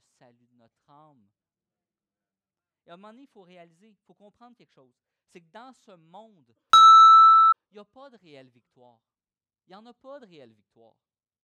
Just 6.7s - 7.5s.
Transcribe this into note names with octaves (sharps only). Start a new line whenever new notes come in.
E6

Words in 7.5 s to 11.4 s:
il n'y a pas de réelle victoire. Il n'y en a pas de réelle victoire.